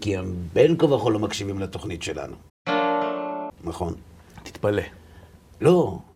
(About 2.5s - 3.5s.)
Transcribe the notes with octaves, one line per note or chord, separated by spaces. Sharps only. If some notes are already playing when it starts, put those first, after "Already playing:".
F#3 A#3 D4 F4
A3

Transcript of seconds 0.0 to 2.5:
כי הם בין כה וכה לא מקשיבים לתוכנית שלנו,